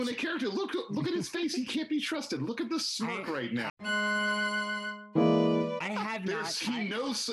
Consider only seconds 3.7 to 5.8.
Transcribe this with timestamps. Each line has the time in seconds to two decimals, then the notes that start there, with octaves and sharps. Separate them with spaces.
3.81 G#3 C6 F#6
5.15 E3 G#3 A#3 B4 D5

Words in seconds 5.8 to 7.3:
I have There's, not- He I- knows.